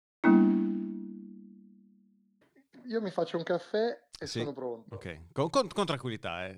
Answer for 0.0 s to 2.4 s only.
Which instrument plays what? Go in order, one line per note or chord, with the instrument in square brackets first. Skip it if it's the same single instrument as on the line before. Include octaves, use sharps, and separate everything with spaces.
[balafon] G3 A#3 B3 D4 E4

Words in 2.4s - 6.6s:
io mi faccio un caffè e Sì. sono pronto. Ok, con, con- con tranquillità, eh.